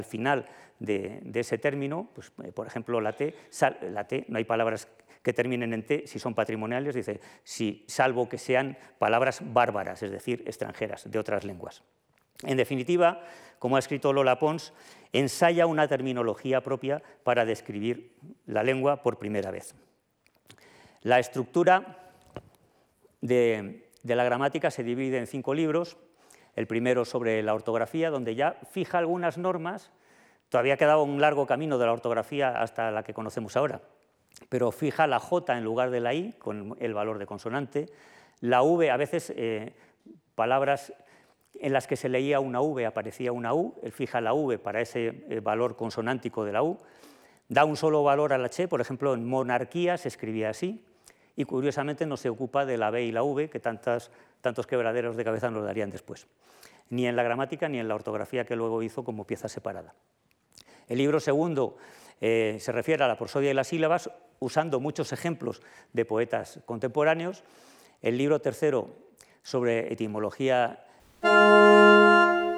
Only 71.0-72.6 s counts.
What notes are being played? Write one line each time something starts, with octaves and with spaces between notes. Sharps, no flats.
G#3 F4 F5